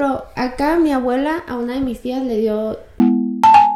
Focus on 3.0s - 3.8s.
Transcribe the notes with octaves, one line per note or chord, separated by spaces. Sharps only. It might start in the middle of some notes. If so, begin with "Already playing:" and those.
Already playing: G#3 B3 E4
A5
G#5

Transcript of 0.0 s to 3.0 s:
acá mi abuela a una de mis tías le dio,